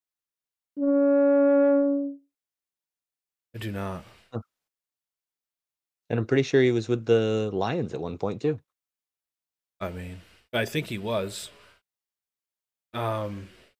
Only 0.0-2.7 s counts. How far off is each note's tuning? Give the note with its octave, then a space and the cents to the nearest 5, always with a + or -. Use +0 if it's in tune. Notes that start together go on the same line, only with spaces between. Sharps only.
C#4 +30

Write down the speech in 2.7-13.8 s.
I do not. And I'm pretty sure he was with the Lions at one point too. I mean, I think he was. Um,